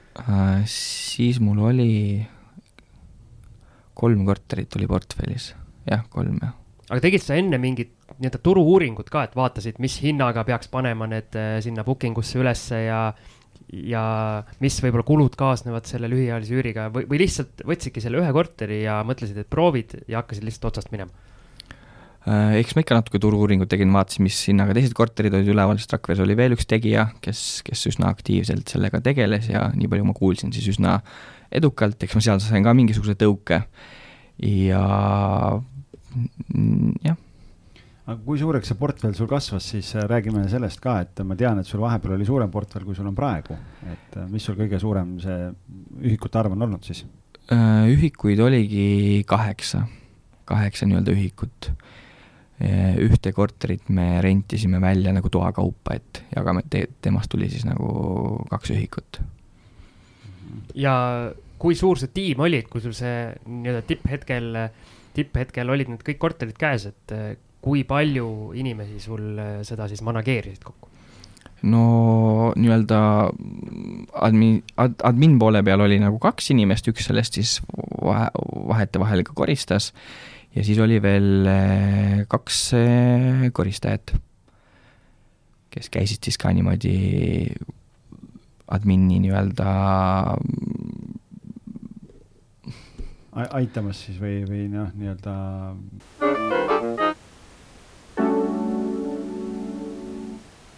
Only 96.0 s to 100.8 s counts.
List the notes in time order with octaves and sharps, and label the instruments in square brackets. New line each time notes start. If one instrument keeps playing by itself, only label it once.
[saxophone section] C#3 D4
A2 D5
G2 D#3 C4 F4 B4 C5
G3 D4 F4 G#4 A4 D5
A#2
F3 D#4 G#4 D#5
[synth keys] G3 A3 C#4 D4 F#4 A4